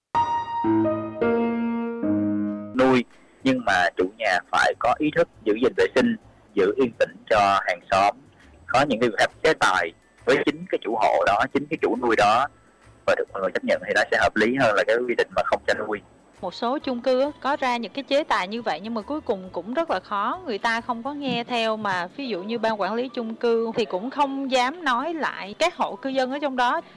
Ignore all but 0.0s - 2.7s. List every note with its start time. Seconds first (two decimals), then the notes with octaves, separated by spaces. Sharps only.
0.15 A#5
0.64 A2
0.84 D#5
1.21 A#3
2.03 G#2